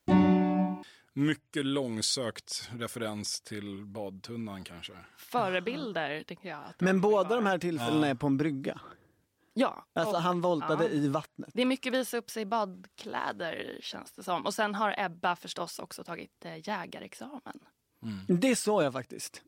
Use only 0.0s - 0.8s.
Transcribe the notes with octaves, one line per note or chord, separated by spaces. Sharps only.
F#3 D4 F#4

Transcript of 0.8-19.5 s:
mycket långsökt referens till badtunnan kanske. Förebilder, tycker jag. att Men båda var. de här tillfällena är på en brygga. Ja. Alltså och- han voltade ja. i vattnet. Det är mycket visa upp sig i badkläder känns det som. Och sen har Ebba förstås också tagit eh, jägarexamen. Det såg jag faktiskt.